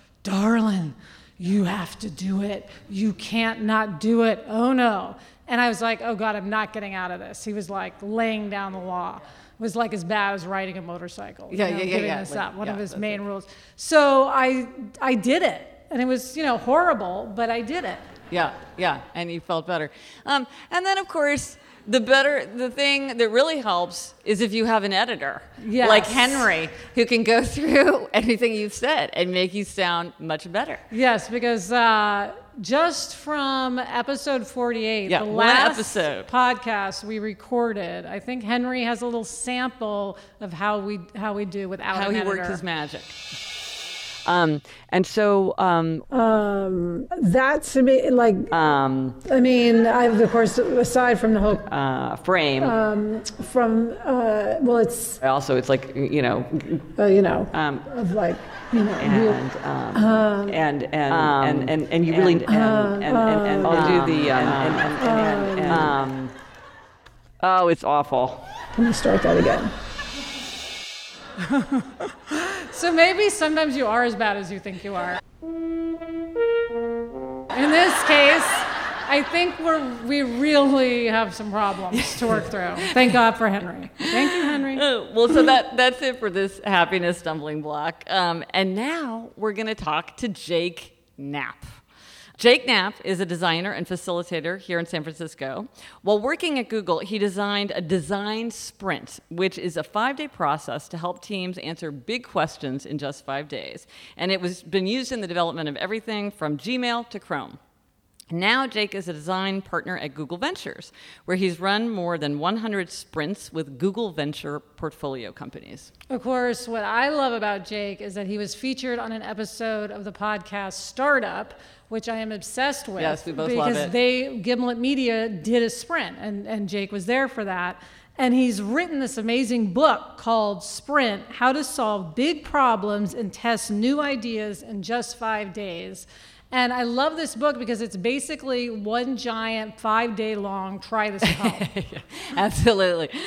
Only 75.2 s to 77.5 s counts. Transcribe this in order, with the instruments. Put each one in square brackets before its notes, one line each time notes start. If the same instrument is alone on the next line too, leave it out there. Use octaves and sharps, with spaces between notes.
[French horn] E4
E4
A#4
A#3
C3